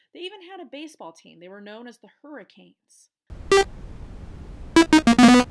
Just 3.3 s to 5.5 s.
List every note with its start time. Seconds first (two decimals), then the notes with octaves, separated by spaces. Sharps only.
3.52 G4
4.76 E4
4.93 D#4
5.07 A#3
5.19 B3
5.23 A#3
5.29 B3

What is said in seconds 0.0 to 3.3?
They even had a baseball team. They were known as the Hurricanes.